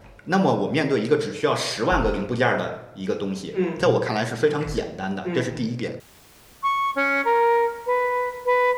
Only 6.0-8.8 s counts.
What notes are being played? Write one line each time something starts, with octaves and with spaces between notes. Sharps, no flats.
C#6
C#4
A#4
B4
B4